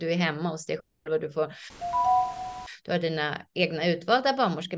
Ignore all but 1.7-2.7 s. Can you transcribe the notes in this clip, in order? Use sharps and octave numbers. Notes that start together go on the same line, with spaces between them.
F5
B5
F#5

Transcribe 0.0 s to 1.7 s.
du är hemma hos dig själv och du, får,